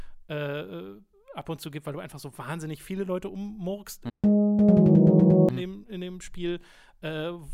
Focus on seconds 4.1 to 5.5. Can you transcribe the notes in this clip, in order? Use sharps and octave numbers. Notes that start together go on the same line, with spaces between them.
G#3
G#3
F#3
E3
D#3
F#3
E3
F#3
E3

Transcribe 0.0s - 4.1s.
äh, ab und zu gibt, weil du einfach so wahnsinnig viele Leute ummurkst mhm.